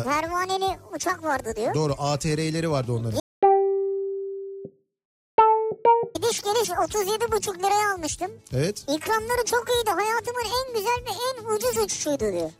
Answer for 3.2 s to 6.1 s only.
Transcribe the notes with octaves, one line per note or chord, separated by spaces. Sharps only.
G4
A4
A#4